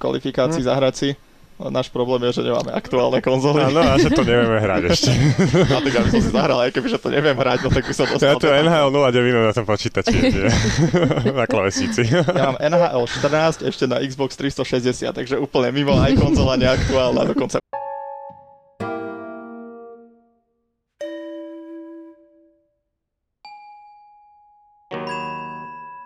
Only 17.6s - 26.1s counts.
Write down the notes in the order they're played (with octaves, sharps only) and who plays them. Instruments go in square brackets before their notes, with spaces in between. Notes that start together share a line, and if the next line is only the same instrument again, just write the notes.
[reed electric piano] C#5 G#5 A5
[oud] A#3 E4 G4
[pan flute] E4 [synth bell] D5
[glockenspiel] G#5
[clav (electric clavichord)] D#2 D#3 F#3
[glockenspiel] B5 G#6 E7